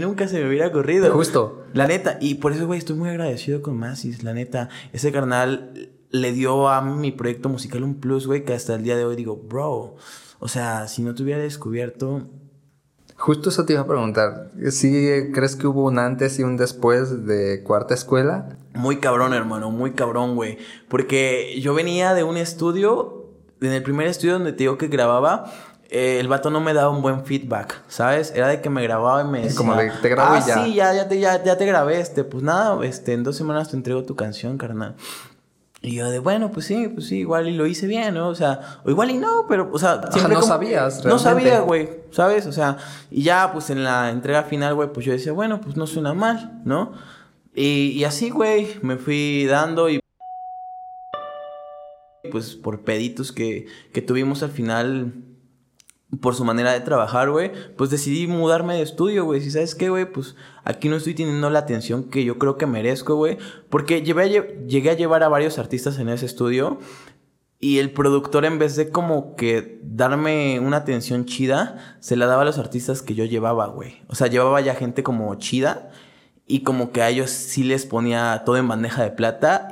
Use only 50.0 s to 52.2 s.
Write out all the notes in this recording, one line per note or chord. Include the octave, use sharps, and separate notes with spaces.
F#5
D5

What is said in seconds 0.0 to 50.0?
nunca se me hubiera ocurrido. Justo. La neta, y por eso, güey, estoy muy agradecido con Masis, la neta, ese carnal le dio a mi proyecto musical un plus, güey, que hasta el día de hoy digo, bro, o sea, si no te hubiera descubierto... Justo eso te iba a preguntar. ¿Sí crees que hubo un antes y un después de cuarta escuela? Muy cabrón, hermano, muy cabrón, güey. Porque yo venía de un estudio, en el primer estudio donde te digo que grababa, eh, el vato no me daba un buen feedback, ¿sabes? Era de que me grababa y me decía... Como de, te grabo ah, ya. sí, ya, ya, te, ya, ya te grabé, este. Pues nada, este, en dos semanas te entrego tu canción, carnal. Y yo de, bueno, pues sí, pues sí, igual y lo hice bien, ¿no? O sea, o igual y no, pero, o sea, siempre no sabías, realmente. No sabía, güey, ¿sabes? O sea, y ya, pues en la entrega final, güey, pues yo decía, bueno, pues no suena mal, ¿no? Y, y así, güey, me fui dando y